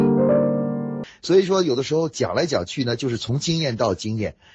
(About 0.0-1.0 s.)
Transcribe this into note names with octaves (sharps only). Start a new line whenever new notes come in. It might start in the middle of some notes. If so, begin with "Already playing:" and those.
Already playing: D3 G3 A#3
C5
D5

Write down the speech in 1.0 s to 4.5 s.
所以说，有的时候讲来讲去呢，就是从经验到经验。